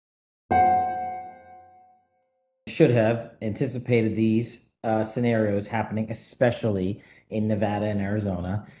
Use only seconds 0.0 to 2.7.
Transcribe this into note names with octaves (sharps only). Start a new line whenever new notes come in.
C5 F#5